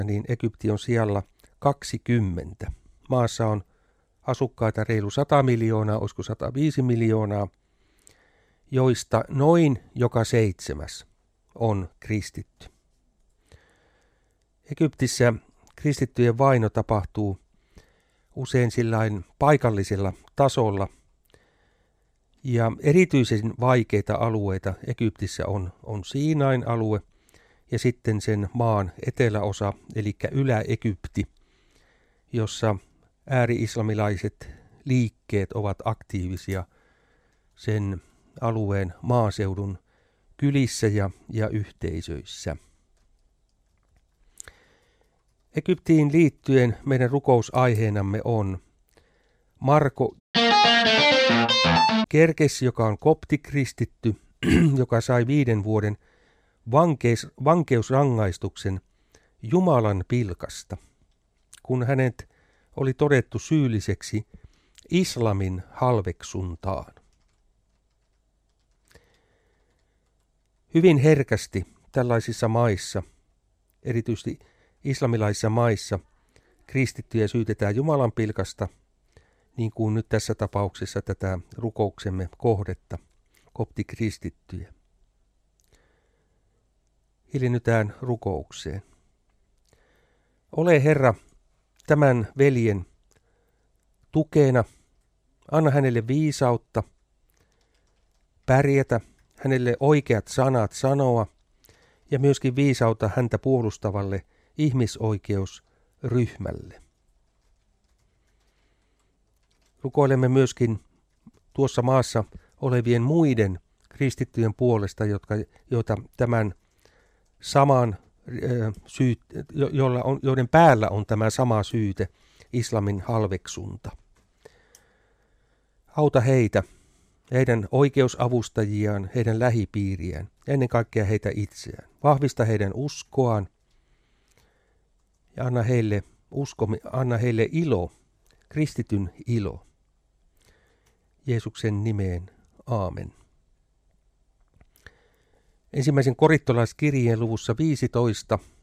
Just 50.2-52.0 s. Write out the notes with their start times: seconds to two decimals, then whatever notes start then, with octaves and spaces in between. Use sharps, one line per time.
50.36 A#3
50.51 G#4
50.64 A#3
50.86 A3
50.98 D4
51.11 C4
51.30 A#2
51.50 C5
51.65 E2
51.77 A5
51.89 A3